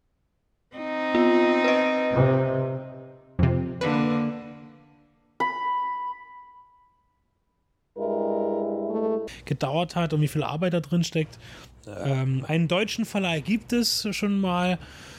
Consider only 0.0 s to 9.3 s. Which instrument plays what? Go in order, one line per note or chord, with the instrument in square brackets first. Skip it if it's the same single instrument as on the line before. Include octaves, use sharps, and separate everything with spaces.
[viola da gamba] C4 D#4
[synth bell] B3 F4
B4 D#5
[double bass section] C3
[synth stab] F2 C3
[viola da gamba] D3 A#3 [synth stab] B4
[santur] B5
[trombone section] G2 G#3 E4 [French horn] A#4
[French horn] A3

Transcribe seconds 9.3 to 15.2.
gedauert hat und wie viel Arbeit da drin steckt. Ähm, einen deutschen Verleih gibt es schon mal.